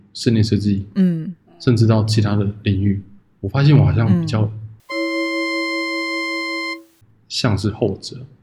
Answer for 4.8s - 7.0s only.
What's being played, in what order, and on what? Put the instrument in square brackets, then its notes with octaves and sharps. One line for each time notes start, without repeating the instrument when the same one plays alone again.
[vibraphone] E4 C#5 [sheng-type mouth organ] C6